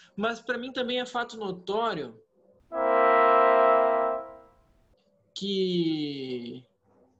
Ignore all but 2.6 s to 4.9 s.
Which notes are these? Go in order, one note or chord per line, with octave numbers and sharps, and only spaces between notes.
A#3 C4 E4 C5 E5